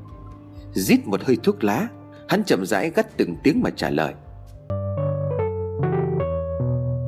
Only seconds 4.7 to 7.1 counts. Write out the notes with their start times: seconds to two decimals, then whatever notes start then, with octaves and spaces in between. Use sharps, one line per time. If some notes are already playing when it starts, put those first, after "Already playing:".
Already playing: G2 D5
4.97 D3 C#5
5.31 B4
5.38 F#2 A4
5.79 C#3 E3 F#4
5.92 G4
6.20 E2 C#5
6.60 B2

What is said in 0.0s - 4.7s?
Rít một hơi thuốc lá Hắn chậm rãi gắt từng tiếng mà trả lời.